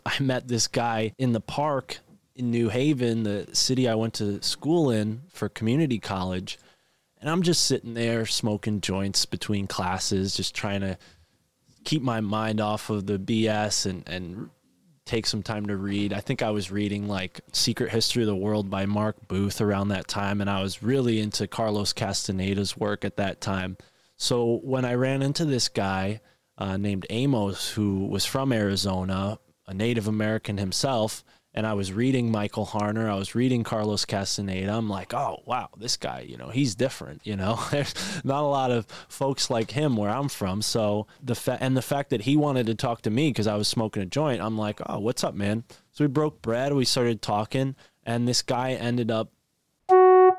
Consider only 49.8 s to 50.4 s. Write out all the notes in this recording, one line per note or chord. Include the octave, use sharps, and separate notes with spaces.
F#4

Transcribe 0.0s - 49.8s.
I met this guy in the park in New Haven, the city I went to school in for community college and I'm just sitting there smoking joints between classes, just trying to keep my mind off of the BS and, and take some time to read. I think I was reading like Secret History of the World by Mark Booth around that time, and I was really into Carlos Castaneda's work at that time. So when I ran into this guy uh, named Amos, who was from Arizona, a Native American himself, and I was reading Michael Harner, I was reading Carlos Castaneda. I'm like, oh wow, this guy, you know, he's different. You know, there's not a lot of folks like him where I'm from. So the fa- and the fact that he wanted to talk to me because I was smoking a joint, I'm like, oh, what's up, man? So we broke bread, we started talking, and this guy ended up